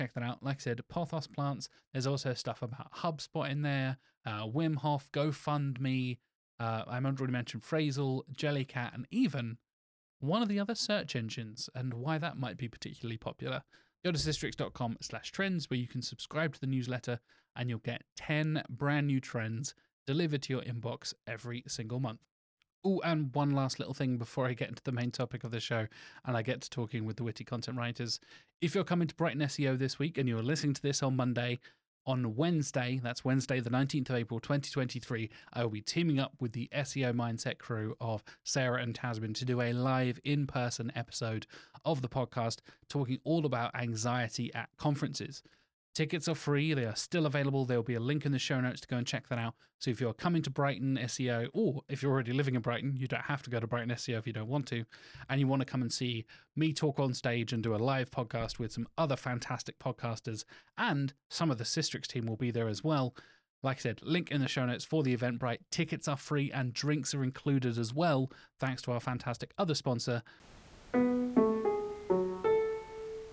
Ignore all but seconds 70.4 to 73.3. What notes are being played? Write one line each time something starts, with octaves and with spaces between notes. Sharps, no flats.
B3
A3
G#4
F#3
A4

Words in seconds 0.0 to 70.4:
check that out. Like I said, Pothos plants. There's also stuff about HubSpot in there, uh, Wim Hof, GoFundMe. Uh, I already mentioned Phrazle, Jellycat, and even one of the other search engines and why that might be particularly popular. Go to sistrix.com slash trends where you can subscribe to the newsletter and you'll get 10 brand new trends delivered to your inbox every single month. Oh, and one last little thing before I get into the main topic of the show and I get to talking with the witty content writers. If you're coming to Brighton SEO this week and you're listening to this on Monday, on Wednesday, that's Wednesday, the 19th of April, 2023, I will be teaming up with the SEO Mindset crew of Sarah and Tasman to do a live in person episode of the podcast talking all about anxiety at conferences. Tickets are free, they are still available. There will be a link in the show notes to go and check that out. So if you're coming to Brighton SEO, or if you're already living in Brighton, you don't have to go to Brighton SEO if you don't want to, and you want to come and see me talk on stage and do a live podcast with some other fantastic podcasters, and some of the Sistrix team will be there as well. Like I said, link in the show notes for the Eventbrite. Tickets are free and drinks are included as well, thanks to our fantastic other sponsor